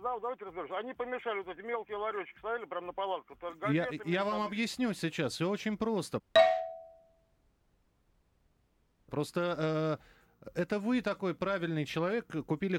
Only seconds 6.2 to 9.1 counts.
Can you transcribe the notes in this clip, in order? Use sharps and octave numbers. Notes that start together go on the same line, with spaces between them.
E5 F#5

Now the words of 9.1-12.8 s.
Просто э, это вы такой правильный человек, купили